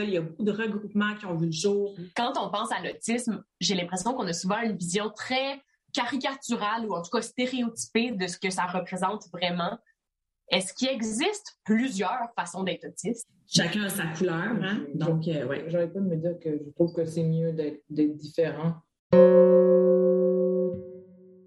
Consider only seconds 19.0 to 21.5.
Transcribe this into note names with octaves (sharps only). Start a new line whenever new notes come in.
F#3 C5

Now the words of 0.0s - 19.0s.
Il y a beaucoup de regroupements qui ont vu le jour. Quand on pense à l'autisme, j'ai l'impression qu'on a souvent une vision très caricaturale ou en tout cas stéréotypée de ce que ça représente vraiment. Est-ce qu'il existe plusieurs façons d'être autiste? Chacun a sa couleur, hein? Donc, euh, ouais. J'aurais pas de me dire que je trouve que c'est mieux d'être différent